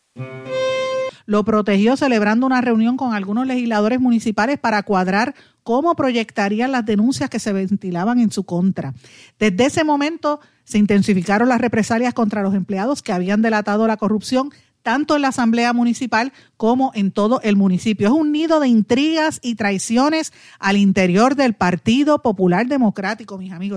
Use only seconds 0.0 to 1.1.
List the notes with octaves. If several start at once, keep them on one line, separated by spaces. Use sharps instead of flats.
C3
C5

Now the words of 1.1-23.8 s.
Lo protegió celebrando una reunión con algunos legisladores municipales para cuadrar cómo proyectarían las denuncias que se ventilaban en su contra. Desde ese momento se intensificaron las represalias contra los empleados que habían delatado la corrupción tanto en la Asamblea Municipal como en todo el municipio. Es un nido de intrigas y traiciones al interior del Partido Popular Democrático, mis amigos.